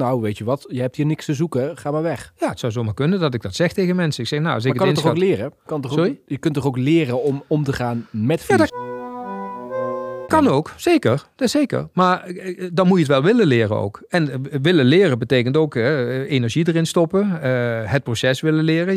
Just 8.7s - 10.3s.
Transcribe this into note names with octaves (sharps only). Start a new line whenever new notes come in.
B2 B4
B3
G3 B4
B2
B2 C5
B2